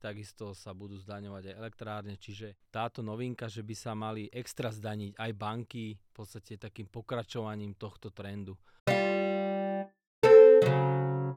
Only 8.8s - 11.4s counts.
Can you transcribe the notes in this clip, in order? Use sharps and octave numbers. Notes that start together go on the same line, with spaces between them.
G3 F4
C4 A4
C#3 F#3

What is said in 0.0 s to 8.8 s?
takisto sa budú zdaňovať aj elektrárne, čiže táto novinka, že by sa mali extra zdaniť aj banky, v podstate takým pokračovaním tohto trendu.